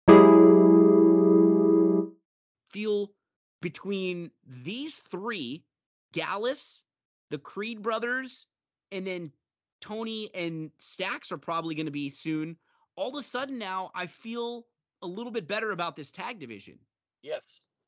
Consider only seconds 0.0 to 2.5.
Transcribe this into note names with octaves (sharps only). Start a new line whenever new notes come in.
F#3 G#3 E4 G4 G#4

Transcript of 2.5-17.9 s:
feel between these three, Gallus, the Creed brothers, and then Tony and Stacks are probably going to be soon. All of a sudden now, I feel a little bit better about this tag division. Yes.